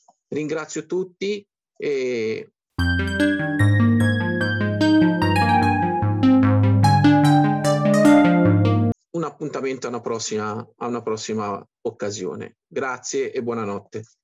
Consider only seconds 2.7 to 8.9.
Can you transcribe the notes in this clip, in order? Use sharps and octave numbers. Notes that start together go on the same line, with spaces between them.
F2 G6
G3
G6
D4 G#6
D#3
G#2 A#6
A#3
G#2 G#6
F3
G#2 G6
G#3
D#4 G6
F3
G2 A#5
G#5
A#3
G5
G2 G#5
F3
G#2
C4
G#2
G3
D3 G#5
D4
D3 G5
G#3
D3 D5
G#3
D#5
D4 F5
F3
G#2
A#3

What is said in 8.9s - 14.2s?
un appuntamento a una prossima, a una prossima occasione. Grazie e buonanotte.